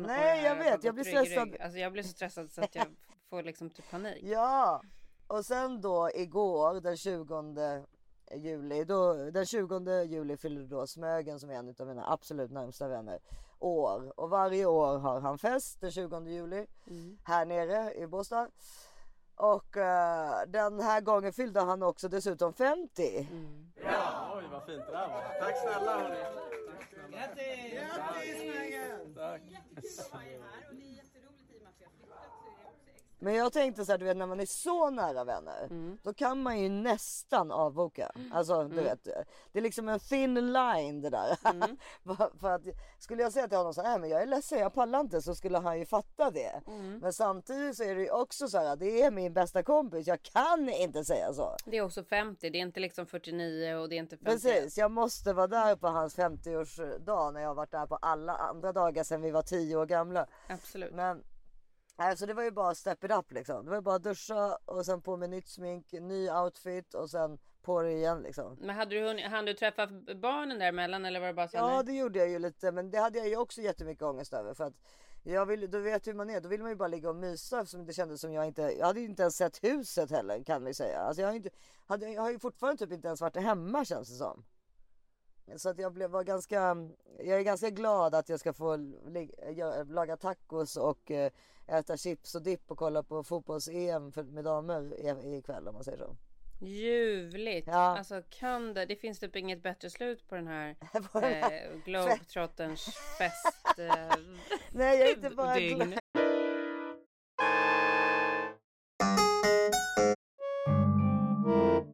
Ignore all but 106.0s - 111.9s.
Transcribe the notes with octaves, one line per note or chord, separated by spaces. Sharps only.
D4 E4 A#4 B4 D5 D#5
A2 D#3 C5 G#5 A5
G2
G#4
G#3
F#5
G#2
C#5
G2 D3 G3 G#3 D6
A3 C4 D7
F2 E4 A#4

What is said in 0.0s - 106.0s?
och Nej, här jag vet. och Jag blir rygg stressad. rygg. Alltså jag blir så stressad så att jag får liksom typ panik. Ja, och sen då igår den 20 juli, då, den 20 juli fyllde då Smögen som är en av mina absolut närmsta vänner år. Och varje år har han fest den 20 juli här nere i Båstad. Och eh, den här gången fyllde han också dessutom 50. Oj, vad fint det där var. Tack snälla hörni. Grattis! Grattis Megan! Tack. Men jag tänkte så här, du vet när man är så nära vänner, Mm. då kan man ju nästan avboka. Alltså du vet, det är liksom en thin line det där. Mm. för, att skulle jag säga till honom så här, "Nej, men jag är ledsen, jag pallar inte, så skulle han ju fatta det. Mm. Men samtidigt så är det ju också så här, det är min bästa kompis, jag kan inte säga så. Det är också 50, det är inte liksom 49 och det är inte 50. Precis, jag måste vara där på hans 50-årsdag när jag har varit där på alla andra dagar sedan vi var 10 år gamla. Absolut. Men alltså det var ju bara step it up liksom. Det var ju bara duscha och sen på med nytt smink, ny outfit och sen på det igen liksom. Men hade du hunnit, hann du träffa barnen däremellan eller var det bara så? Ja det gjorde jag ju lite men det hade jag ju också jättemycket ångest över för att jag vill, du vet hur man är, då vill man ju bara ligga och mysa eftersom det kändes som jag inte, jag hade ju inte ens sett huset heller kan vi säga. Alltså jag har, ju inte, hade, jag har ju fortfarande typ inte ens varit hemma känns det som. Så att jag blev, var ganska, jag är ganska glad att jag ska få laga tacos och eh, äta chips och dipp och kolla på fotbolls-EM med damer ikväll om man säger så. Ljuvligt. Ja. Alltså kan det, det finns typ inget bättre slut på den här eh, Globetrotters fest. Eh, Nej jag är inte bara glad.